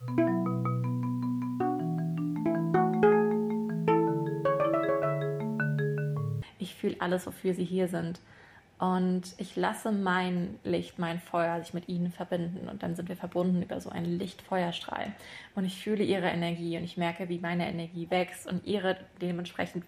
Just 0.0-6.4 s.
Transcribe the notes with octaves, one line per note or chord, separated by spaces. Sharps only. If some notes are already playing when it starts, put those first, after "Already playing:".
Already playing: B2
B3
E4
F#3
B2
B2
B3
B3
B3
B3
D4 F#4
E3
E3
D4
A3
E4
E3
A3 F#4
A3
G#4
A3
A3
A3
E3
E4 A4
D3
G#4
G#4 C#5
E4 D5
E5
G#4
C#5
D3 E5
G#4
A3
D3
G#4
D3
A2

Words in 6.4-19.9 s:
ich fühle alles, wofür sie hier sind. Und ich lasse mein Licht, mein Feuer sich mit ihnen verbinden. Und dann sind wir verbunden über so einen Lichtfeuerstrahl. Und ich fühle ihre Energie und ich merke, wie meine Energie wächst und ihre dementsprechend